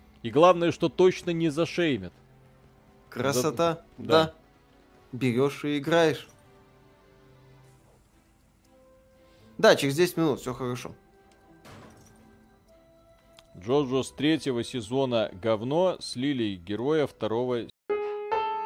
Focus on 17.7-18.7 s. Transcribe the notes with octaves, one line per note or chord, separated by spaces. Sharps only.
G#4
A4